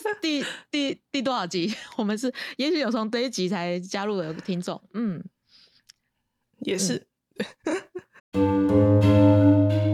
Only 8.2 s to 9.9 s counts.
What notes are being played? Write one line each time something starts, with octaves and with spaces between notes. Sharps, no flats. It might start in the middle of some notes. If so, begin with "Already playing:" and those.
G2 D4
G#2
G#2 D4
D#4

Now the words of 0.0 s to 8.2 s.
第第第多少集，我们是也许有从第一集才加入的听众。嗯，也是。